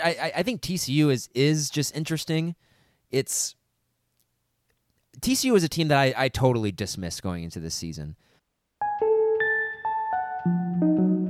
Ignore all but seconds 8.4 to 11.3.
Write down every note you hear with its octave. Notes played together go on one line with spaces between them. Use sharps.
G#5
A4
A6
A5
F#5
F3
D#4
F#3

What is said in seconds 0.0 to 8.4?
I, I- I think TCU is is just interesting. It's TCU is a team that I, I totally dismissed going into this season.